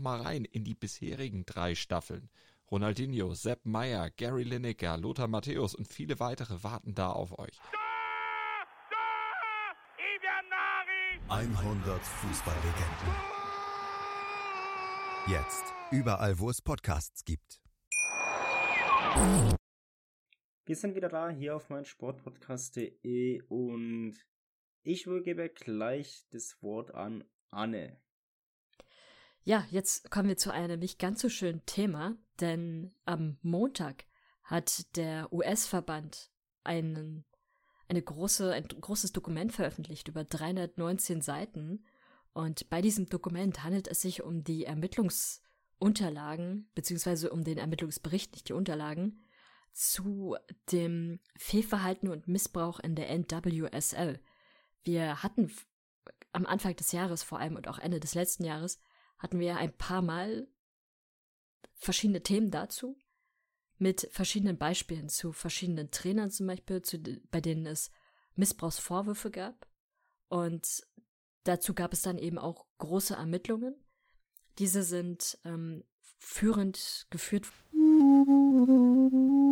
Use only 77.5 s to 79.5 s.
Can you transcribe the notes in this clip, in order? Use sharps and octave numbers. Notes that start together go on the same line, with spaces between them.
D#4
C#4
C#4
C4
B3
C4
B3
C4
C4
C#4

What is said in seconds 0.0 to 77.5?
mal rein in die bisherigen drei Staffeln. Ronaldinho, Sepp Meyer, Gary Lineker, Lothar Matthäus und viele weitere warten da auf euch. 100 Fußballlegenden. Jetzt. Überall, wo es Podcasts gibt. Wir sind wieder da, hier auf mein Sportpodcast.de und ich übergebe gleich das Wort an Anne. Ja, jetzt kommen wir zu einem nicht ganz so schönen Thema, denn am Montag hat der US-Verband einen, eine große, ein großes Dokument veröffentlicht über 319 Seiten und bei diesem Dokument handelt es sich um die Ermittlungsunterlagen, beziehungsweise um den Ermittlungsbericht, nicht die Unterlagen, zu dem Fehlverhalten und Missbrauch in der NWSL. Wir hatten am Anfang des Jahres vor allem und auch Ende des letzten Jahres hatten wir ein paar Mal verschiedene Themen dazu mit verschiedenen Beispielen zu verschiedenen Trainern zum Beispiel, zu, bei denen es Missbrauchsvorwürfe gab. Und Dazu gab es dann eben auch große Ermittlungen. Diese sind ähm, führend geführt